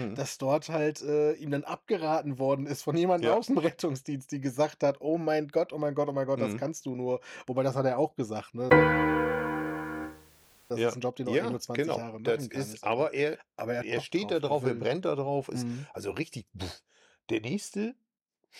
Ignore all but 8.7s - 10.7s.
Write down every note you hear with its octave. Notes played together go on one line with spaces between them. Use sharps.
D#2 D#3 B4 B6